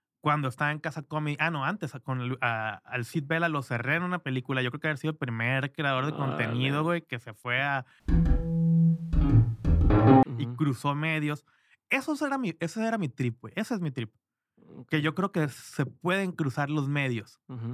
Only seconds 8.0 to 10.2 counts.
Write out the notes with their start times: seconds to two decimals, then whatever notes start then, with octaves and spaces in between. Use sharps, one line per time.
8.08 E3
8.25 E3
9.13 D#3
9.21 C#3
9.29 A2
9.65 E2
9.81 F#2
9.90 G#2
9.99 A2
10.07 C3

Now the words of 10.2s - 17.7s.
y cruzó medios. Eso era mi, ese era mi trip, güey. Ese es mi trip. Que yo creo que se pueden cruzar los medios.